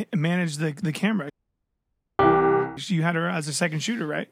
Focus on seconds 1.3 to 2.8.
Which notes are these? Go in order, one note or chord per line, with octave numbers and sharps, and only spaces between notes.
C2 E3 G4